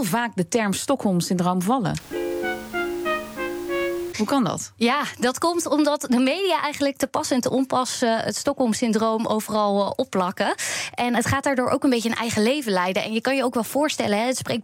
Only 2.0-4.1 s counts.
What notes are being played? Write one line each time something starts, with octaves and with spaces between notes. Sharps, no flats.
D4 F4 A4 C5
A3 F#5
D4 F4 F5
A3 D#5
D4 F4 C5
F4 C#5